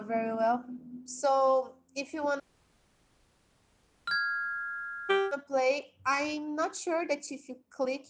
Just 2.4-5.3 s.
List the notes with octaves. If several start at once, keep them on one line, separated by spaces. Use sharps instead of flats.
F6 G#6
G4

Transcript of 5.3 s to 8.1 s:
to play, I'm not sure that if you click,